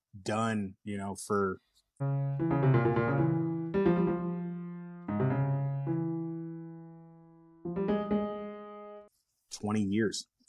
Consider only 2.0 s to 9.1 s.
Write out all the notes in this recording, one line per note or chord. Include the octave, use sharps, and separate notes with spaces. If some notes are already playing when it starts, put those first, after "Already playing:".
Already playing: C#3
E3
C#3
C3
A#2
A#2
A#2
C#3
E3
G3
F3
G3
F3
G#2
C3
C#3
E3
F3
G3
G#3
G#3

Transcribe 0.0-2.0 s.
done, you know, for